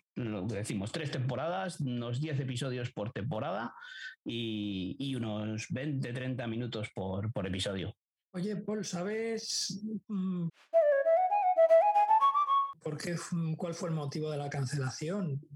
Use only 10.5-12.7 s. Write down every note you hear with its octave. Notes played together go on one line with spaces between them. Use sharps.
E5
D5
C#5
E5
F#5
G#5
F#5
E5
E5
G#5
G#5
A5
C#6
D6
C#6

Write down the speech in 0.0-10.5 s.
lo decimos, tres temporadas, unos 10 episodios por temporada y, unos 20, 30 minutos por, por episodio. Oye, Paul, ¿sabes mm,